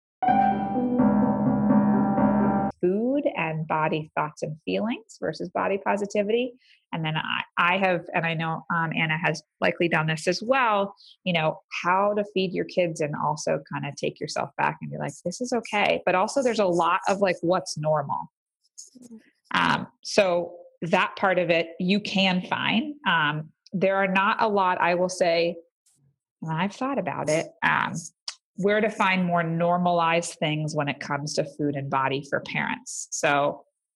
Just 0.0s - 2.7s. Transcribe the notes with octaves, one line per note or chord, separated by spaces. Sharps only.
F#5
C#2 G5
G3
B3
C#2
C#2
C#2
C#2
G3
C#2
G3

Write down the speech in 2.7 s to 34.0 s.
food and body thoughts and feelings versus body positivity. And then I, I have, and I know um, Anna has likely done this as well, you know, how to feed your kids and also kind of take yourself back and be like, this is okay. But also, there's a lot of like what's normal. Um, so, that part of it you can find. Um, there are not a lot, I will say, and I've thought about it, um, where to find more normalized things when it comes to food and body for parents. So